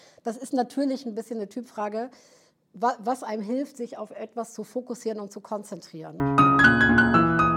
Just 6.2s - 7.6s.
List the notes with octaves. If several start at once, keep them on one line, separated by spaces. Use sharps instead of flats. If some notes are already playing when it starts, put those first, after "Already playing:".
Already playing: C#3
C#3 D#6
G#6
A#2 F#6
G#6
A#2
F#6
E3 E6
D#6